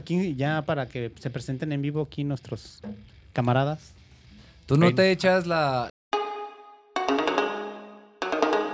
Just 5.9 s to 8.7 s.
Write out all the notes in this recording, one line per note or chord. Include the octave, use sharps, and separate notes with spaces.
G#4
F#4
C#3
D#3
F#3
G#3
F#3
D#3
D#3
G#3